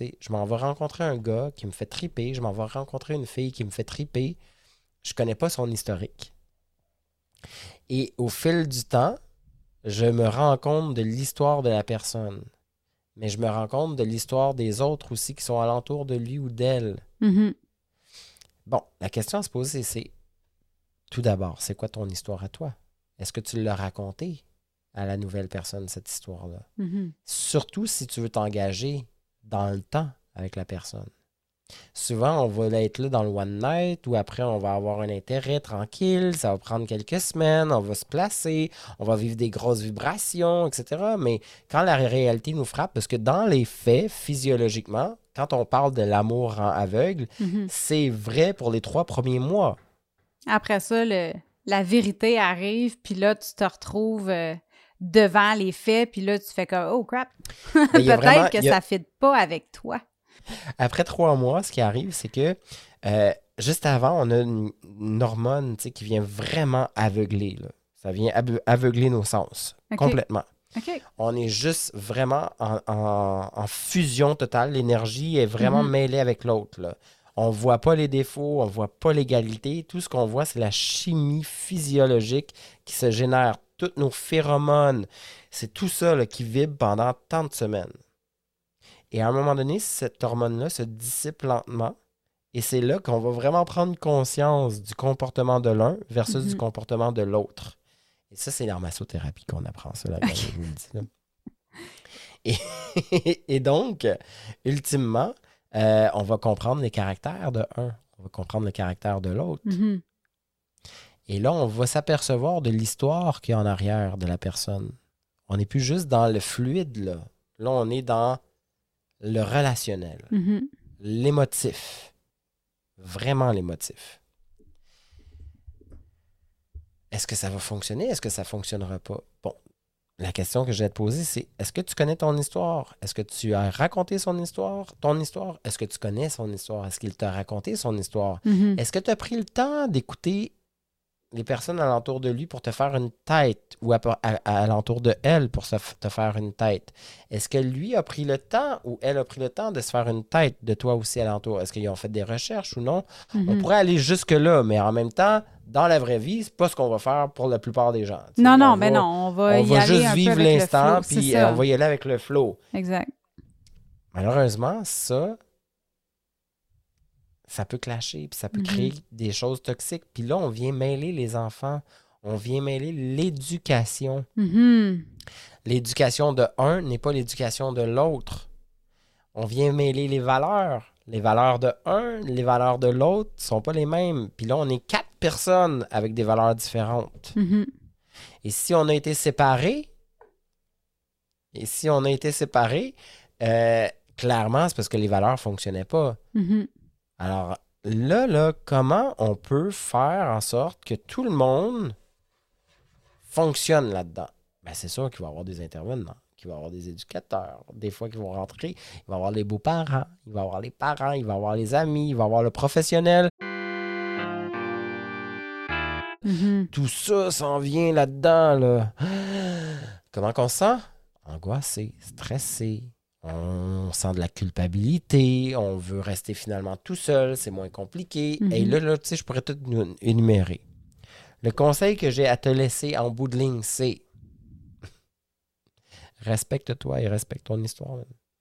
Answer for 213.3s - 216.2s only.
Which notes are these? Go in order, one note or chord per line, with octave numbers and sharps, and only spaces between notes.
G3 F4 B4 C6
G#2 F3
G2 A#2 D4 G4
D#2 E4 F4 G#4 D5